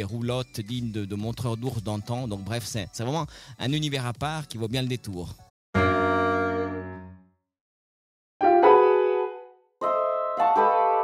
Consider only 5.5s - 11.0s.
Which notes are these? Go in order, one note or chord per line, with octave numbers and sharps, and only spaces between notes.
F#2 F#3 A#3 D4 E5
F4 G4 G5
F#4 G#4 B4 F#5 A5 B5
C5 D#5 E5 C6
F5 F#5 A5 C#6
G4 A4 B4 D#5